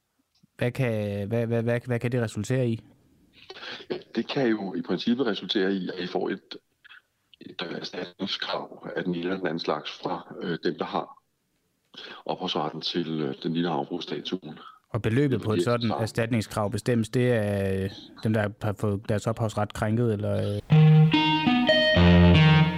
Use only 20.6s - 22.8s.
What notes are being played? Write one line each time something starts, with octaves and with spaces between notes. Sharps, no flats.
D#3
D#4
B3
D#5
F2
D#3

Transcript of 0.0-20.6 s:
Hvad kan, hvad, hvad, hvad, hvad kan det resultere i? Ja, det kan jo i princippet resultere i, at I får et, et erstatningskrav af den ene eller den anden slags fra øh, dem, der har ophavsretten til øh, den lille havbrugsstatuen. Og beløbet på et sådan erstatningskrav bestemmes, det er øh, dem, der har fået deres ophavsret krænket, eller...